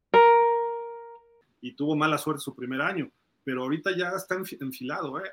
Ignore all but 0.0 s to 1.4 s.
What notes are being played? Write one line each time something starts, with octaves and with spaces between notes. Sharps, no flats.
A#4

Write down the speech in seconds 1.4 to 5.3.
y tuvo mala suerte su primer año. Pero ahorita ya está enfilado, ¿eh?